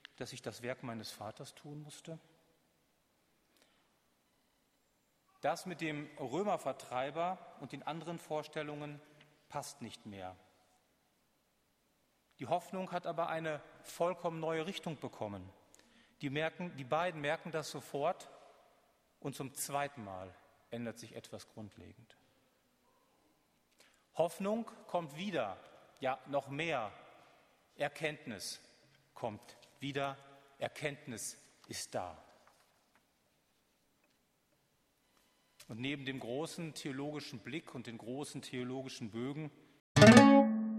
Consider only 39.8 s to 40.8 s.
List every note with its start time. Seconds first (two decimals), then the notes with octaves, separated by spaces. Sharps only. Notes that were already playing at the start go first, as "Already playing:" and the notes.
39.96 D3
40.02 G#3
40.07 A3
40.12 B3
40.17 C#4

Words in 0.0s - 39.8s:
dass ich das Werk meines Vaters tun musste? Das mit dem Römervertreiber und den anderen Vorstellungen passt nicht mehr. Die Hoffnung hat aber eine vollkommen neue Richtung bekommen. Die, merken, die beiden merken das sofort und zum zweiten Mal ändert sich etwas grundlegend. Hoffnung kommt wieder, ja noch mehr. Erkenntnis kommt wieder, Erkenntnis ist da. Und neben dem großen theologischen Blick und den großen theologischen Bögen